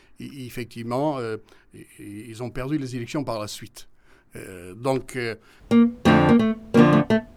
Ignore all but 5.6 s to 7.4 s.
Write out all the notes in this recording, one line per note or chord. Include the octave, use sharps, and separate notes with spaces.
A#3
F2 D3 F3 A3
A#3
A3
F2 D3 F3 A#3
A3
A3